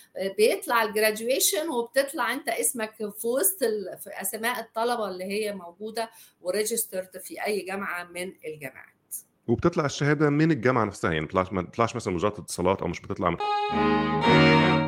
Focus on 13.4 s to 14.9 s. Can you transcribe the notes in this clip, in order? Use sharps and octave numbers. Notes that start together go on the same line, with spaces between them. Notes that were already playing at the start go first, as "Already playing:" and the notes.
Already playing: G#4
D#2 D#3 G#3
F#2 D#3 F#3 A#3 A#4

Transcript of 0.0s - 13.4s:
بيطلع ال graduation وبتطلع انت اسمك في وسط في أسماء الطلبة اللي هي موجودة و registered في أي جامعة من الجامعات. وبتطلع الشهادة من الجامعة نفسها يعني ما بتطلعش مثلا وزاره الاتصالات أو مش بتطلع من